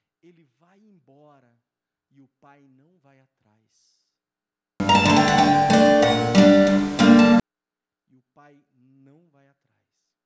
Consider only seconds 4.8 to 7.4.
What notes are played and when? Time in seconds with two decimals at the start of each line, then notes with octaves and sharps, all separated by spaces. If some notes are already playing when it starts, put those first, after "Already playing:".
Already playing: G2
4.89 A#5
4.95 A5
5.05 D3 A3
5.16 G5
5.28 F#5
5.38 D3 G5
5.70 A3 D4
6.02 A#2 F#5
6.35 G3 D4
6.67 D2
6.99 D3 G3 A#3
7.19 A5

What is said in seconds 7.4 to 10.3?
E o pai não vai atrás.